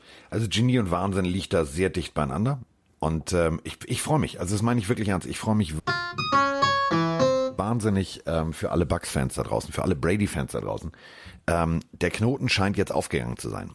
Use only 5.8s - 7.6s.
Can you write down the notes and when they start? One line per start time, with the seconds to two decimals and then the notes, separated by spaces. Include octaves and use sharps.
5.87 F4
6.18 D#6
6.32 C#4
6.62 C#5
6.91 E3
7.20 C4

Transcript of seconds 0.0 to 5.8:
Also Genie und Wahnsinn liegt da sehr dicht beieinander. Und ähm, ich, ich freue mich, also das meine ich wirklich ernst, ich freue mich